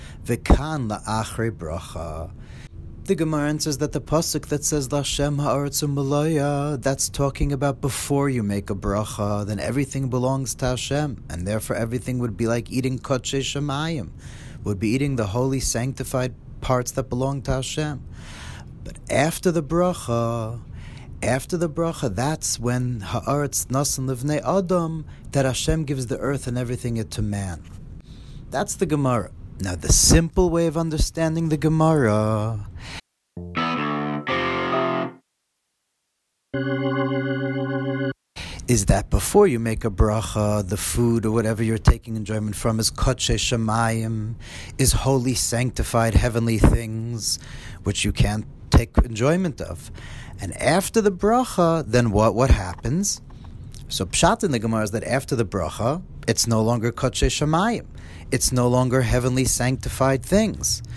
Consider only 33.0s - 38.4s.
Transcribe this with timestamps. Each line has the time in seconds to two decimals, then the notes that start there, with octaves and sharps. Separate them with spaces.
33.37 F2
33.57 E2 B3 E6
33.77 D2
34.28 E2 C3 F3 C5 D6
34.72 G4 E5 D#6
36.54 C3 C#4 G4 C#5 C6 F#6